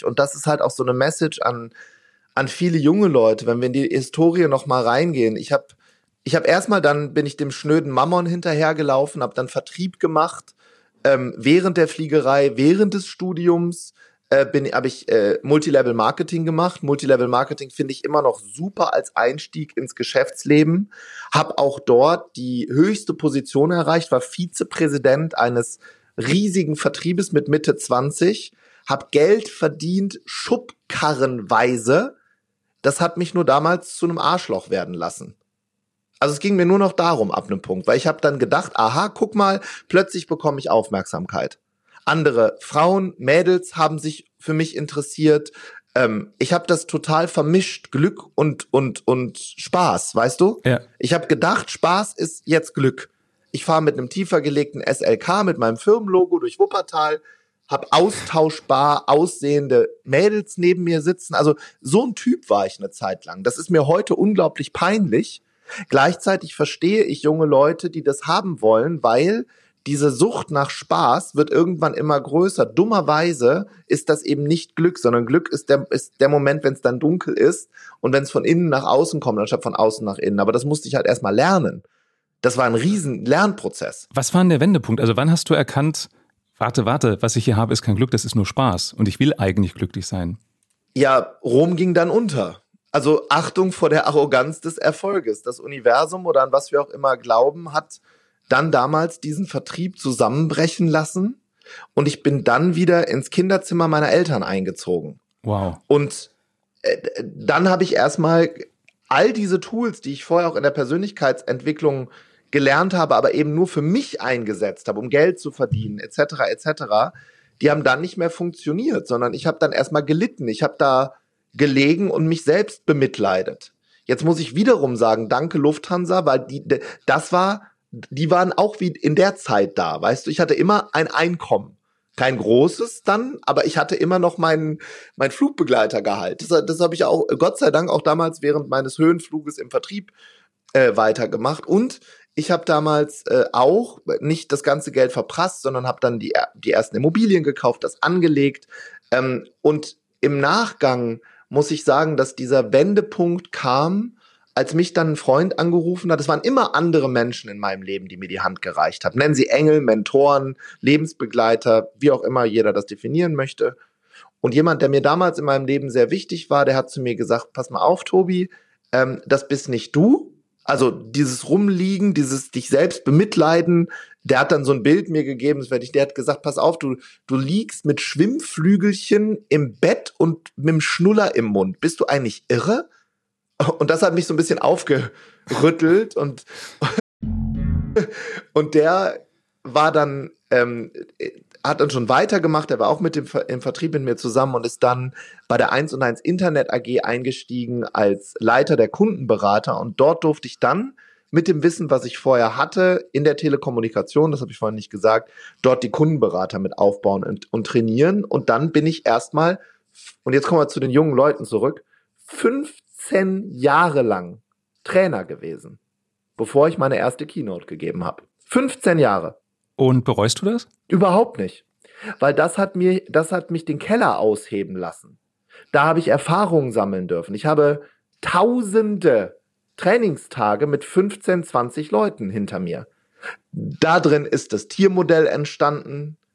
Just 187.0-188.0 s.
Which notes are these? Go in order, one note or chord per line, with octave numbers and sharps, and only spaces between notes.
F1 E2 C#3 A3
F1 E2 C#3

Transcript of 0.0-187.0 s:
Und das ist halt auch so eine Message an, an viele junge Leute, wenn wir in die Historie nochmal reingehen. Ich habe ich hab erstmal dann, bin ich dem schnöden Mammon hinterhergelaufen, habe dann Vertrieb gemacht, ähm, während der Fliegerei, während des Studiums, äh, bin habe ich äh, Multilevel Marketing gemacht. Multilevel Marketing finde ich immer noch super als Einstieg ins Geschäftsleben. Hab auch dort die höchste Position erreicht, war Vizepräsident eines riesigen Vertriebes mit Mitte 20, hab Geld verdient schubkarrenweise. Das hat mich nur damals zu einem Arschloch werden lassen. Also es ging mir nur noch darum ab einem Punkt, weil ich habe dann gedacht, aha, guck mal, plötzlich bekomme ich Aufmerksamkeit andere Frauen, Mädels haben sich für mich interessiert. Ähm, ich habe das total vermischt, Glück und und und Spaß, weißt du? Ja. Ich habe gedacht, Spaß ist jetzt Glück. Ich fahre mit einem tiefer gelegten SLK mit meinem Firmenlogo durch Wuppertal, hab austauschbar aussehende Mädels neben mir sitzen. Also so ein Typ war ich eine Zeit lang. Das ist mir heute unglaublich peinlich. Gleichzeitig verstehe ich junge Leute, die das haben wollen, weil diese Sucht nach Spaß wird irgendwann immer größer. Dummerweise ist das eben nicht Glück, sondern Glück ist der, ist der Moment, wenn es dann dunkel ist und wenn es von innen nach außen kommt, anstatt von außen nach innen. Aber das musste ich halt erstmal lernen. Das war ein riesen Lernprozess. Was war denn der Wendepunkt? Also wann hast du erkannt, warte, warte, was ich hier habe, ist kein Glück, das ist nur Spaß und ich will eigentlich glücklich sein? Ja, Rom ging dann unter. Also Achtung vor der Arroganz des Erfolges. Das Universum oder an was wir auch immer glauben, hat dann damals diesen Vertrieb zusammenbrechen lassen und ich bin dann wieder ins Kinderzimmer meiner Eltern eingezogen. Wow. Und äh, dann habe ich erstmal all diese Tools, die ich vorher auch in der Persönlichkeitsentwicklung gelernt habe, aber eben nur für mich eingesetzt habe, um Geld zu verdienen, etc., etc., die haben dann nicht mehr funktioniert, sondern ich habe dann erstmal gelitten. Ich habe da gelegen und mich selbst bemitleidet. Jetzt muss ich wiederum sagen, danke Lufthansa, weil die, das war die waren auch wie in der Zeit da, weißt du, ich hatte immer ein Einkommen. Kein großes dann, aber ich hatte immer noch meinen mein Flugbegleitergehalt. Das, das habe ich auch, Gott sei Dank, auch damals während meines Höhenfluges im Vertrieb äh, weitergemacht. Und ich habe damals äh, auch nicht das ganze Geld verprasst, sondern habe dann die, die ersten Immobilien gekauft, das angelegt. Ähm, und im Nachgang muss ich sagen, dass dieser Wendepunkt kam, als mich dann ein Freund angerufen hat, es waren immer andere Menschen in meinem Leben, die mir die Hand gereicht haben. Nennen sie Engel, Mentoren, Lebensbegleiter, wie auch immer jeder das definieren möchte. Und jemand, der mir damals in meinem Leben sehr wichtig war, der hat zu mir gesagt, pass mal auf, Tobi, ähm, das bist nicht du. Also dieses Rumliegen, dieses dich selbst bemitleiden, der hat dann so ein Bild mir gegeben, das werde ich, der hat gesagt, pass auf, du, du liegst mit Schwimmflügelchen im Bett und mit dem Schnuller im Mund. Bist du eigentlich irre? Und das hat mich so ein bisschen aufgerüttelt und,